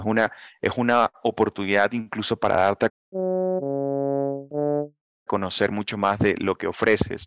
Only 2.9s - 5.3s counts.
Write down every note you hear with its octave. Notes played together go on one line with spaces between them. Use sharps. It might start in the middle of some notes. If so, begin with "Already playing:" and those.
F#3
C#3
D3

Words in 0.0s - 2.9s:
es una, es una oportunidad incluso para darte a